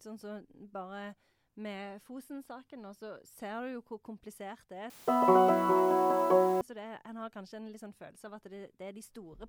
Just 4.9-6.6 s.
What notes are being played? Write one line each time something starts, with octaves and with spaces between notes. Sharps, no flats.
B3 E5
E5
F#3
F#5
E4 E5
F#3
E4
E4
F#3 C#5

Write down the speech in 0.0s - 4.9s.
Sånn som bare med Fosen-saken, og så ser du jo hvor komplisert det er.